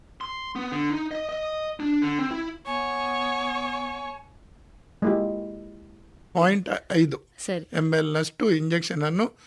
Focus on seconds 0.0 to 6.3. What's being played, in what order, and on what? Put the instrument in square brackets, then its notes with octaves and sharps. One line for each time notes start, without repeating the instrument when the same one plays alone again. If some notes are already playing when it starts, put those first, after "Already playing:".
[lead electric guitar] C6
B3
D3
D#4
D#5
D#5
D4
D3
C4
E4
[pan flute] B3 [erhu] C#5 [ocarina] G#5
[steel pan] G#3 A#3 E4 F4 G4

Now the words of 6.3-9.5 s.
ಪಾಯಿಂಟ್ ಐದು. ಎಂ ಎಲ್ ನಷ್ಟು ಇಂಜೆಕ್ಷನ್ ಅನ್ನು